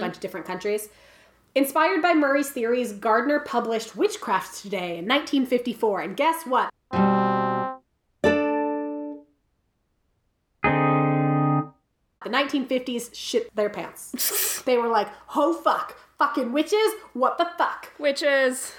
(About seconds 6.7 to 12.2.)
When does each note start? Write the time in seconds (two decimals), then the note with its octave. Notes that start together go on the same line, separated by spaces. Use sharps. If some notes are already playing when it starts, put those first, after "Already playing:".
6.93 B2 G3 C4
8.24 D4 A4 D5
10.64 D3 C4 D#4 G#4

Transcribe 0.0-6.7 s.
bunch of different countries. Inspired by Murray's theories, Gardner published Witchcraft Today in 1954, and guess what?